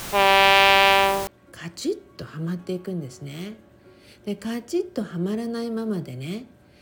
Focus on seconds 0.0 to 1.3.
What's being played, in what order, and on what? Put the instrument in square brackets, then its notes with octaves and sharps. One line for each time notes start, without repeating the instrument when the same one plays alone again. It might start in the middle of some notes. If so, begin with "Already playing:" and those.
[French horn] G3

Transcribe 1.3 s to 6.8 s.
カチッとはまっていくんですね。でカチッとはまらないままでね